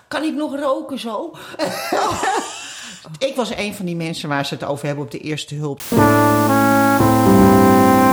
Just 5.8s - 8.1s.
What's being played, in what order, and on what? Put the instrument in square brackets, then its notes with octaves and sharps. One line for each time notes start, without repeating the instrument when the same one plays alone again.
[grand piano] A#3
[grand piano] A2 A3 [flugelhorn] D4
[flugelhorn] C#4
[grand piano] A2 A3 [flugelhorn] C4
[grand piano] G2 G3
G2 G3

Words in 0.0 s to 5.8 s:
Kan ik nog roken zo? ik was een van die mensen waar ze het over hebben op de eerste hulp.